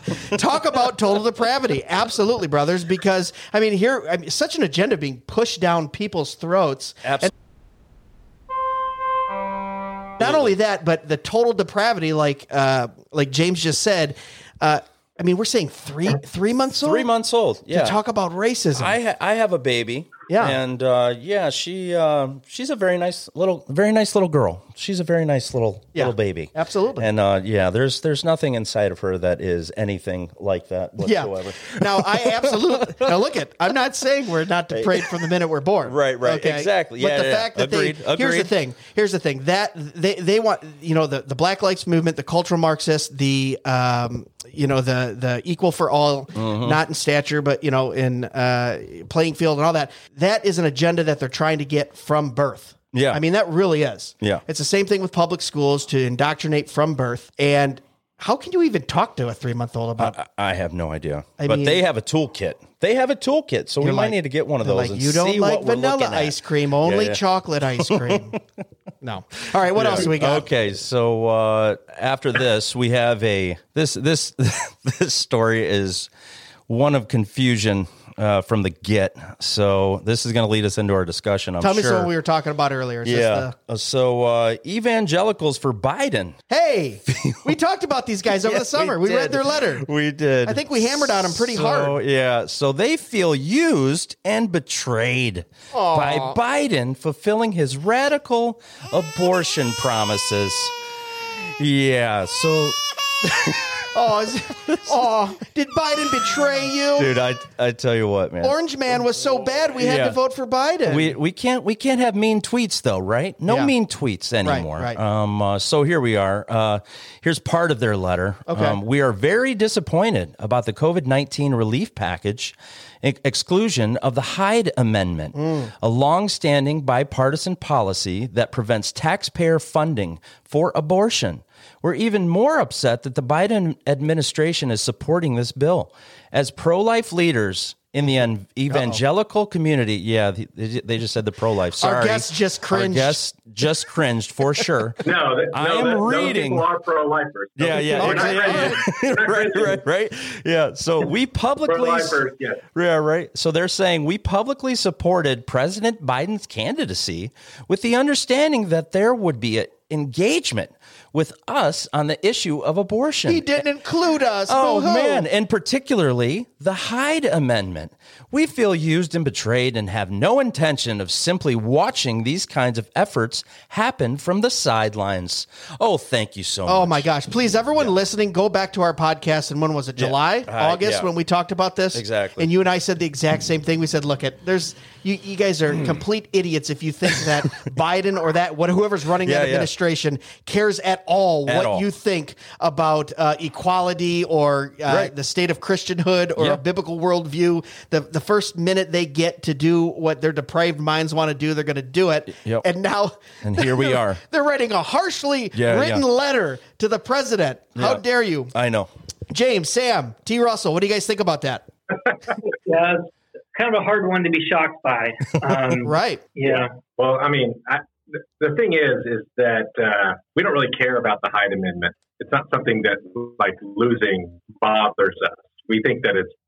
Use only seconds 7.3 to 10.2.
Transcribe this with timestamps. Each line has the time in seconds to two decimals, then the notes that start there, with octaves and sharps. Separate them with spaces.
8.50 C5
8.99 C5
9.29 G3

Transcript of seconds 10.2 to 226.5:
not only that, but the total depravity, like uh, like James just said. Uh, I mean, we're saying three three months old. Three months old. to Yeah. talk about racism. I ha- I have a baby. Yeah. and uh, yeah, she uh, she's a very nice little, very nice little girl. She's a very nice little Yeah. little baby. Absolutely. And uh, yeah, there's there's nothing inside of her that is anything like that Yeah. whatsoever. Now I absolutely now look at. I'm not saying we're not depraved from the minute we're born. Right, right. Exactly. But Yeah, the yeah. fact that Agreed, they here's the thing. Here's the thing that they they want you know the the Black Lives Movement, the cultural Marxists, the um you know the the equal for all, Mm-hmm. not in stature, but you know in uh playing field and all that. That is an agenda that they're trying to get from birth. Yeah. I mean that really is. Yeah. It's the same thing with public schools to indoctrinate from birth and. How can you even talk to a three month old about I, I have no idea, I but mean- they have a toolkit. They have a toolkit, so we might like- need to get one of those. Like, and you don't see like what vanilla ice cream, only yeah. chocolate ice cream. no. All right, what else do we got? Okay, so uh, after this, we have a this this this story is one of confusion uh, from the get. So this is going to lead us into our discussion. I'm Tell me sure. what we were talking about earlier. Is yeah. Uh, So uh, evangelicals for Biden. hey, we talked about these guys over the summer. We, read their letter. We did. I think we hammered on them pretty So, hard. Yeah. So they feel used and betrayed by Biden fulfilling his radical abortion promises. Yeah. So, Oh, is, oh, did Biden betray you? dude, I I tell you what, man. Orange Man was so bad we had Yeah. to vote for Biden. We we can't we can't have mean tweets though, right? No Yeah. mean tweets anymore. right. Um. Uh, so here we are. Uh, here's part of their letter. Okay. Um, we are very disappointed about the COVID nineteen relief package. ex- Exclusion of the Hyde Amendment, Mm. a long-standing bipartisan policy that prevents taxpayer funding for abortion. We're even more upset that the Biden administration is supporting this bill. As pro-life leaders in the en- evangelical community, yeah, they, they just said the pro-life. Sorry, guest just cringed. Our guest just cringed for sure. No, th- I no, am that- reading- people are pro-lifers. Those Yeah, yeah, people exactly. Christians. They're not right, right, right. Yeah. So we publicly, Pro-lifers, yes. yeah, right. So they're saying we publicly supported President Biden's candidacy with the understanding that there would be an engagement with us on the issue of abortion. he didn't include us. Oh Boo-hoo. man, and particularly the Hyde Amendment. We feel used and betrayed and have no intention of simply watching these kinds of efforts happen from the sidelines. Oh, thank you so much. Oh my gosh! Please, everyone listening, go back to our podcast. And when was it? July, Uh, August, yeah. when we talked about this. Exactly. And you and I said the exact same thing. We said, "Look, at there's you. You guys are complete idiots if you think that Biden or that what whoever's running Yeah, that yeah. administration cares at all At what all. you think about uh, equality or uh, Right. the state of Christianhood or Yeah. a biblical worldview. The the first minute they get to do what their depraved minds want to do, they're going to do it. Yep. And now, And here we are. They're writing a harshly Yeah, written yeah. letter to the president. How dare you? I know. James, Sam, T. Russell, what do you guys think about that? Yeah, it's kind of a hard one to be shocked by. Um, Right. Yeah. Well, I mean, I, the, the thing is, is that uh, we don't really care about the Hyde Amendment. It's not something that, like, losing bothers us. We think that it's